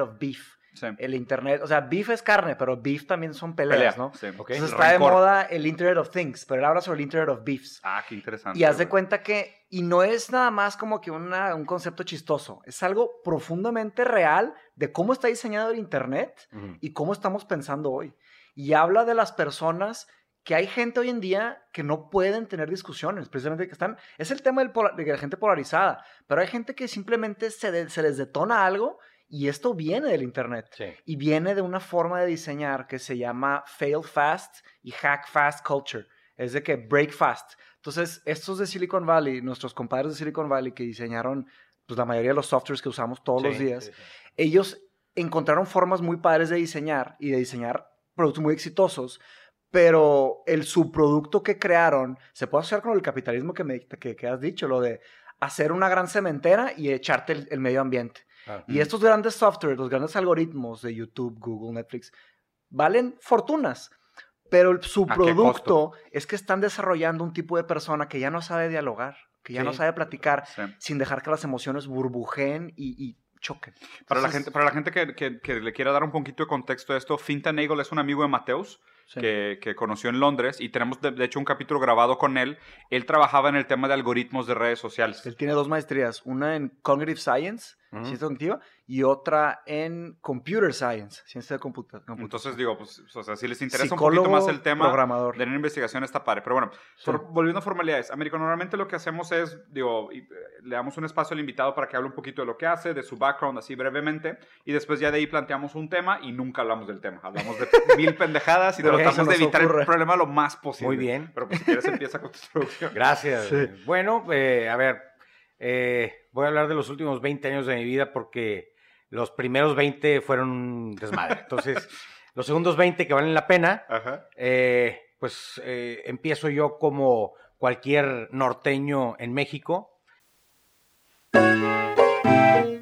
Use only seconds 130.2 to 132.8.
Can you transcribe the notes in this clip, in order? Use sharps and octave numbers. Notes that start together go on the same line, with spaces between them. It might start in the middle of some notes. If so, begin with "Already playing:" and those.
A2 F#4 C#5 G#6
G#4
G#4 A#4 C5 C#5 G5
A2 C3 E5 G5
A#3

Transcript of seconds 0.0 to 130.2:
of Beef. Sí. El Internet, o sea, beef es carne, pero beef también son peleas, Pelea, ¿no? sí. Ok. Entonces está de Rencor. moda el Internet of Things, pero él habla sobre el Internet of Beefs. Ah, qué interesante. Y haz de cuenta que, y no es nada más como que una- un concepto chistoso, es algo profundamente real de cómo está diseñado el Internet Ujú. y cómo estamos pensando hoy. Y habla de las personas que hay gente hoy en día que no pueden tener discusiones, precisamente que están, es el tema del de la gente polarizada, pero hay gente que simplemente se, de- se les detona algo y esto viene del Internet. Sí. Y viene de una forma de diseñar que se llama fail fast y hack fast culture. Es de que break fast. Entonces, estos de Silicon Valley, nuestros compadres de Silicon Valley que diseñaron pues, la mayoría de los softwares que usamos todos los días, sí. ellos encontraron formas muy padres de diseñar y de diseñar productos muy exitosos, pero el subproducto que crearon se puede asociar con el capitalismo que, me, que, que has dicho, lo de hacer una gran cementera y echarte el- el medio ambiente. Y estos grandes softwares, los grandes algoritmos de YouTube, Google, Netflix, valen fortunas. Pero el- su ¿A qué producto es que están desarrollando un tipo de persona que ya no sabe dialogar, que ya Sí. no sabe platicar, Sí. sin dejar que las emociones burbujeen y, y choquen. Para la gente, para la gente que, que- que le quiera dar un poquito de contexto a esto, Finta Nagel es un amigo de Mateus sí. que, que conoció en Londres y tenemos de, de hecho un capítulo grabado con él. Él trabajaba en el tema de algoritmos de redes sociales. Él tiene dos maestrías, una en Cognitive Science, Ujú. ciencia cognitiva, y otra en Computer Science, ciencia de computa- computación. Entonces digo, pues, o sea, si les interesa un Psicólogo, poquito más el tema programador. de la investigación está padre. Pero bueno, Sí. for- volviendo a formalidades, Américo, normalmente lo que hacemos es, digo, y, eh, le damos un espacio al invitado para que hable un poquito de lo que hace, de su background, así brevemente, y después ya de ahí planteamos un tema y nunca hablamos del tema. Hablamos de mil pendejadas y Por eso tratamos de evitar ocurre. el problema lo más posible. Muy bien. Pero pues si quieres empieza con tu introducción. Gracias. Sí. Bueno, eh, a ver, eh, voy a hablar de los últimos 20 años de mi vida porque los primeros 20 fueron un desmadre. Entonces, los segundos 20 que valen la pena, Ajá. eh, pues eh, empiezo yo como cualquier norteño en México,